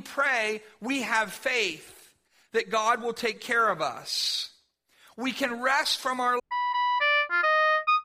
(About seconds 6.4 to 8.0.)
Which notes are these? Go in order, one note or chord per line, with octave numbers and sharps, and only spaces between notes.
B5
B5
D5
F4
D#5
D#6